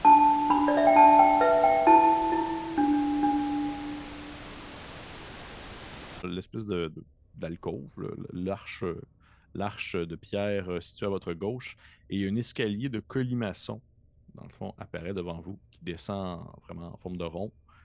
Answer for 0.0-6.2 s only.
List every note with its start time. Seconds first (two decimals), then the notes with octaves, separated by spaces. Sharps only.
0.05 D4 A5
0.50 D4 B5
0.68 D5
0.77 E5
0.87 G5
0.95 D4 A5
1.19 G5
1.41 B4 E5
1.64 G5
1.87 E4 A5
2.32 E4
2.78 D4
3.23 D4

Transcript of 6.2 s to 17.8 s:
l'espèce d'alcôve, l'arche de pierre euh, située à votre gauche, et un escalier de colimaçon, dans le fond, apparaît devant vous, qui descend vraiment en forme de rond.